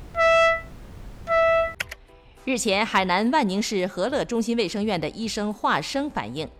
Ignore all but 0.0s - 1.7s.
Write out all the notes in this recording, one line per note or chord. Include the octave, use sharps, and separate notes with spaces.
E5
E5